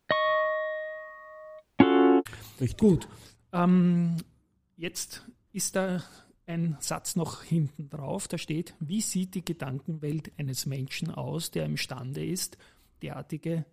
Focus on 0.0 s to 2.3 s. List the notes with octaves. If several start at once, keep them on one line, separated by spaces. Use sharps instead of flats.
D#5 C#6
C#4 F4 F#4 A4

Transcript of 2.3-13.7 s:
Richtig. Gut. Ähm, jetzt ist da ein Satz noch hinten drauf, da steht, wie sieht die Gedankenwelt eines Menschen aus, der imstande ist, derartige